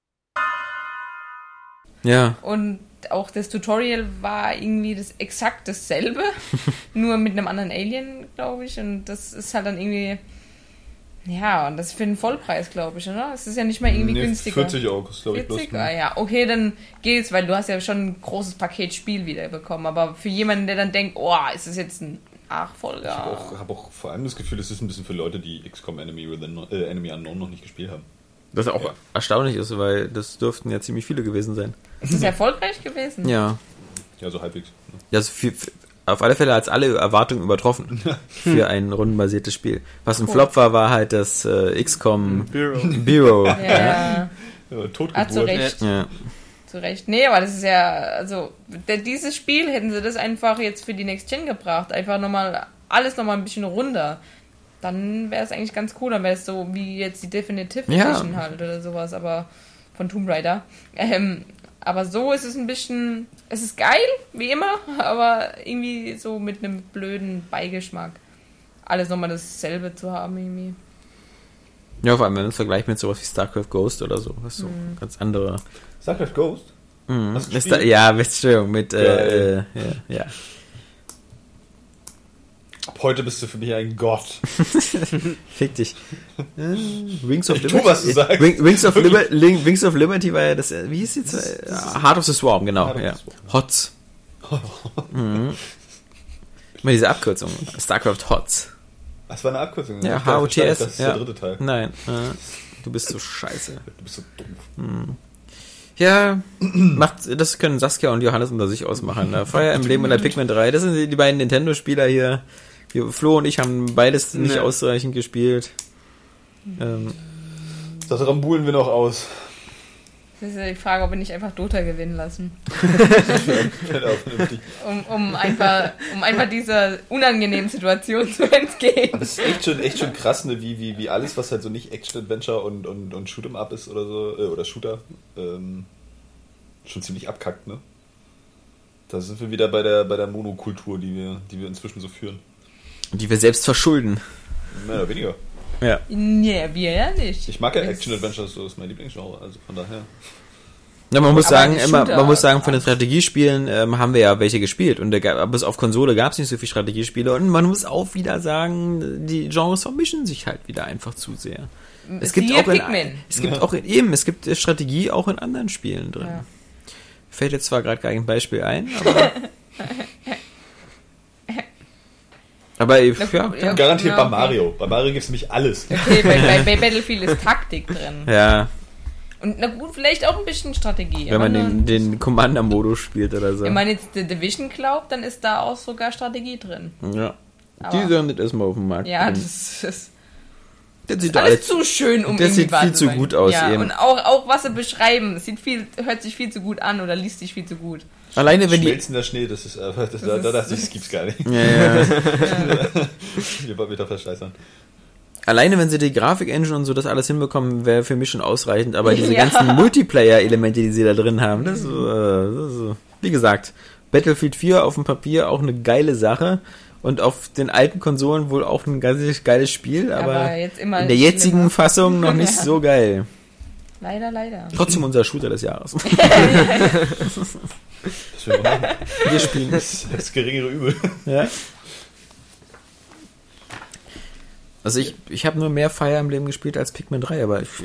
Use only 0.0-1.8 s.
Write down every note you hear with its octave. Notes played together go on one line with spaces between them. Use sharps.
B5 C6 D#6 F6 F#6 A6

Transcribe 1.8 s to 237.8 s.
Ja. Und auch das Tutorial war irgendwie das exakt dasselbe, nur mit einem anderen Alien, glaube ich. Und das ist halt dann irgendwie. Ja, und das für einen Vollpreis, glaube ich, oder? Es ist ja nicht mal irgendwie Nee, günstiger. 40 Euro kostet, glaube ich, bloß. 40? Ah, ja, okay, dann geht's, weil du hast ja schon ein großes Paket Spiel wieder bekommen. Aber für jemanden, der dann denkt, oh, ist das jetzt ein Nachfolger? Ich habe auch, hab auch vor allem das Gefühl, das ist ein bisschen für Leute, die XCOM Enemy, Within, äh, Enemy Unknown noch nicht gespielt haben. Das auch Ja. erstaunlich ist, weil das dürften ja ziemlich viele gewesen sein. Ist das erfolgreich gewesen? Ja. Ja, so halbwegs. ne? Das für, für, auf alle Fälle hat es alle Erwartungen übertroffen für ein rundenbasiertes Spiel. Was ein Cool. Flop war, war halt das äh, XCOM Bureau. Bureau. Ja, Ja, ah, Totgeburt. zu Recht. Ja. Zu Recht. Nee, aber das ist ja, also, dieses Spiel hätten sie das einfach jetzt für die Next Gen gebracht. Einfach nochmal, alles nochmal ein bisschen runter. Dann wäre es eigentlich ganz cool. Dann wäre es so wie jetzt die Definitive Ja. Edition halt oder sowas, aber von Tomb Raider. Ähm, aber so ist es ein bisschen, es ist geil, wie immer, aber irgendwie so mit einem blöden Beigeschmack. Alles nochmal dasselbe zu haben irgendwie. ja, vor allem wenn man es vergleicht mit sowas wie StarCraft Ghost oder so. Was so Mhm. ganz andere. StarCraft Ghost? Mhm. Hast du Ist gespielt? da, ja, Entschuldigung, mit äh, äh, Geil. ja, ja. Ab heute bist du für mich ein Gott. Fick dich. Äh, Wings of Ich tu, Liberty. was du sagst. Wing, Wings, of Liber Wings of Liberty war ja das, äh, wie hieß die zwei? Ja, Heart of the Swarm, genau. Heart ja. Swarm. HOTS. mhm. Immer diese Abkürzung. StarCraft HOTS. Das war eine Abkürzung. Ja, Ich dachte, HOTS. Das ist ja. der dritte Teil. Nein, äh, du bist so scheiße. Du bist so doof. Ja, macht, das können Saskia und Johannes unter sich ausmachen. Ne? Fire Emblem und der Pikmin 3, das sind die beiden Nintendo-Spieler hier. Wir, Flo und ich haben beides nicht Nee. ausreichend gespielt. Ähm, Das rambulen wir noch aus. Das ist ja die Frage, ob wir nicht einfach Dota gewinnen lassen. Um, um, einfach, um einfach dieser unangenehmen Situation zu entgehen. Das ist echt schon, echt schon krass, ne? wie, wie, wie alles, was halt so nicht Action-Adventure und, und, und Shoot'em Up ist oder so, äh, oder Shooter, ähm, schon ziemlich abkackt, ne? Da sind wir wieder bei der, bei der Monokultur, die wir, die wir inzwischen so führen. Die wir selbst verschulden. Mehr oder weniger. Ja. Nee, wir ja nicht. Ich mag ja Das- Action-Adventure, so ist mein Lieblingsgenre, also von daher. Ja, man muss Aber sagen, immer, man muss sagen, von den Strategiespielen ähm, haben wir ja welche gespielt und da gab, bis auf Konsole gab es nicht so viele Strategiespiele und man muss auch wieder sagen, die Genres vermischen sich halt wieder einfach zu sehr. Es gibt auch in, Pikmin. es gibt Ja. auch in, eben, es gibt äh, Strategie auch in anderen Spielen drin. Ja. Fällt jetzt zwar gerade kein Beispiel ein, aber aber äh, ja, Ja. Garantiert Ja, bei Mario. Bei Mario gibt es nämlich alles. Okay, bei, bei, bei Battlefield ist Taktik drin. ja, Und na gut, vielleicht auch ein bisschen Strategie. wenn man den, den Commander-Modus spielt oder so. Wenn man jetzt The Division glaubt, dann ist da auch sogar Strategie drin. Ja. Aber- Die sollen das erstmal auf den Markt Ja, bringen. das ist das sieht doch alles alles zu schön, um das sieht viel zu sein. gut aus, Ja, eben. und auch, auch was sie beschreiben, sieht viel, hört sich viel zu gut an oder liest sich viel zu gut. Alleine wenn die. Schmelzender Schnee, das ist einfach, das, da, da dachte ich, das gibt's gar nicht. Ja, ja. Wir wollen mich doch verscheißern. Alleine wenn sie die Grafik-Engine und so das alles hinbekommen, wäre für mich schon ausreichend. Aber diese Ja. ganzen Multiplayer-Elemente, die sie da drin haben, das ist, äh, das ist so. Wie gesagt, Battlefield 4 auf dem Papier auch eine geile Sache. Und auf den alten Konsolen wohl auch ein ganz geiles Spiel, aber, Aber jetzt immer in der schlimmer. jetzigen Fassung noch nicht Ja. so geil. Leider, leider. Trotzdem unser Shooter des Jahres. Das wir machen. Wir spielen Das, das geringere Übel. Ja. Also ich, ich habe nur mehr Fire Emblem gespielt als Pikmin 3, aber ich,